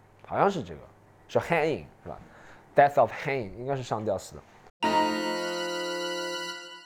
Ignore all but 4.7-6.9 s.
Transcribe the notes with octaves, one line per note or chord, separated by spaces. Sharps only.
F3 A3 D#4 A#5 B5 F6 F#6 A#6